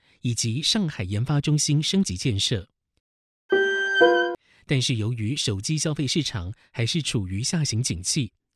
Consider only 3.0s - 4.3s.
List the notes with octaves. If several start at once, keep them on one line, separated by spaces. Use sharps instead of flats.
G4 G6
F4 B4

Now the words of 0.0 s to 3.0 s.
以及上海研发中心升级建设。